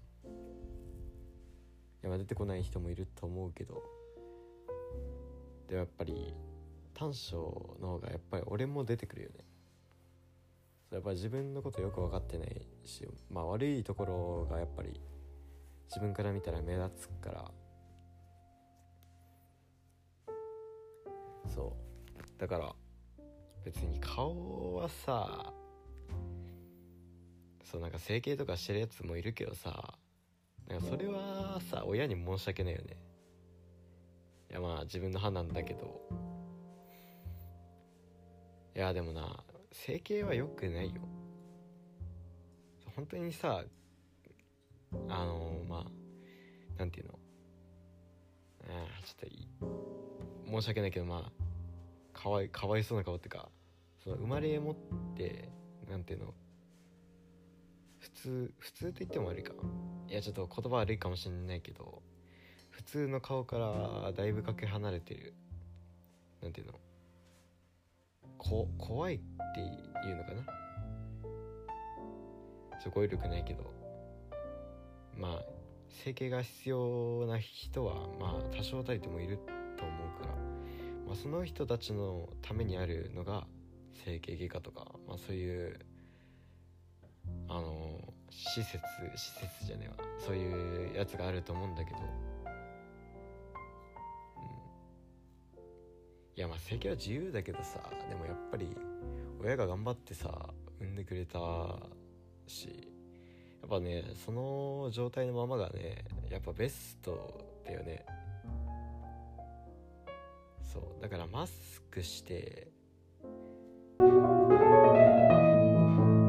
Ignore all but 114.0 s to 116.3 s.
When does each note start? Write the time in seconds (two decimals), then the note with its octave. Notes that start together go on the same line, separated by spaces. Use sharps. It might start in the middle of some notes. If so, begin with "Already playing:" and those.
Already playing: B2 F#4
114.08 G4
114.15 B2
114.24 F4
114.38 B2 G4
114.50 G#4
114.61 B2 A4
114.72 C#5
114.84 A#2 D#5
114.95 E5
115.06 A#2 F5
115.17 E5
115.29 E3 D#5
115.52 A2
115.75 E3
115.98 A2